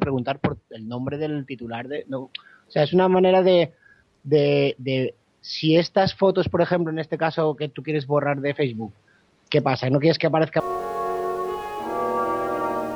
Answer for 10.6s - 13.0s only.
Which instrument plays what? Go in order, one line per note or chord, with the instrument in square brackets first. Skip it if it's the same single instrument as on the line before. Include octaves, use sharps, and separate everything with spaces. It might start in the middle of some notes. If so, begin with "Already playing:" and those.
Already playing: [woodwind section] D3 F#3 A#3 C#4 F#4
[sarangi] G#4
G#4
[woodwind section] E2 B2 G3 A#3 [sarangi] E4
[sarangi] E4
D#4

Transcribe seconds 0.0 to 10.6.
preguntar por el nombre del titular de... No. O sea, es una manera de, de, de si estas fotos, por ejemplo, en este caso que tú quieres borrar de Facebook, ¿qué pasa? ¿No quieres que aparezca